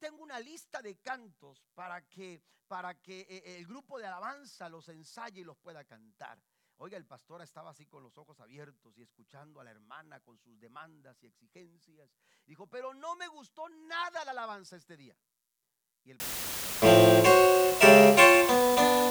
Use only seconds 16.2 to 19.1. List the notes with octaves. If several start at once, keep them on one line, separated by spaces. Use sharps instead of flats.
A2 F3 C4
F#4 C5 C#5
C#3 G#3 G4 A4 A#4 E5
F4 C#5 G5 A5 C6 C#6
B3
B3 D4